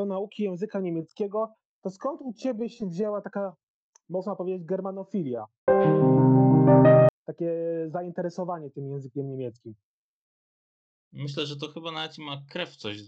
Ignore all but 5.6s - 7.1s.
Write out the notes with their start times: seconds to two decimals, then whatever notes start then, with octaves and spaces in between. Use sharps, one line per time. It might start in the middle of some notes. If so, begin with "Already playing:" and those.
5.68 G3 C5
5.84 D#3
6.01 C3
6.17 C3
6.35 G3
6.51 D#3
6.67 C3 D5
6.85 C3 D#5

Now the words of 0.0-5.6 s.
nauki języka niemieckiego, to skąd u Ciebie się wzięła taka, można powiedzieć, germanofilia,